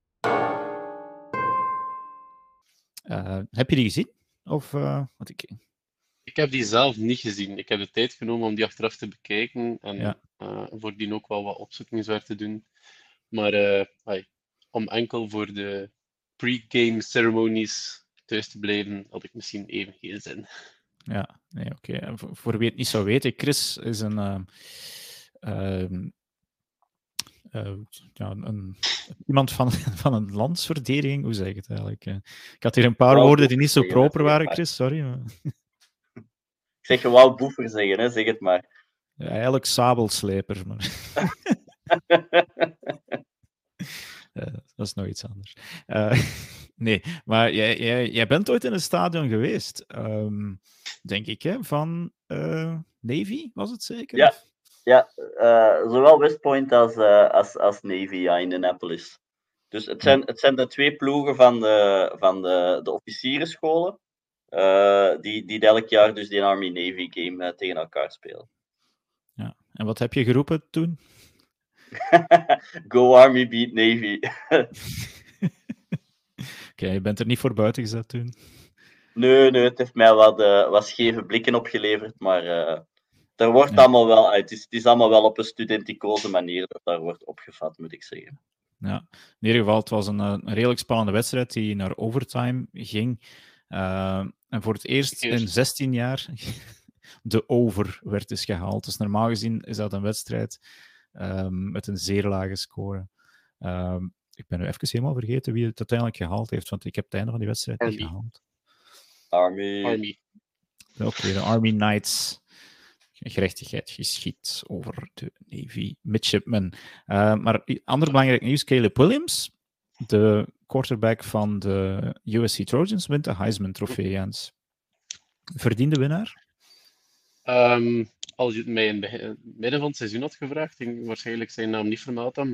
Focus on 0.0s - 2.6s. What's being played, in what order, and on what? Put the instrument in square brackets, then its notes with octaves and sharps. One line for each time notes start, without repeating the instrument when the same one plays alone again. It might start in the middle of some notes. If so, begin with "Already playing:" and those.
[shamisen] D#3 F3 F#5 [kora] D4 G#4 C#5
[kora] C5